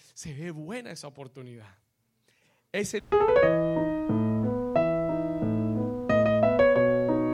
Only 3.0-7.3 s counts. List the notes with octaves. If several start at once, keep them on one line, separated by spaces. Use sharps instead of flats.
G#4
A4
B4
C#5
E3 D#5
D#4
A2
B3
E3 E5
D#4
A2
B3
A2 D#5
D#5
B3 E5
C#5
B2 C#5
D#4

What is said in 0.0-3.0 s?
se ve buena esa oportunidad. Ese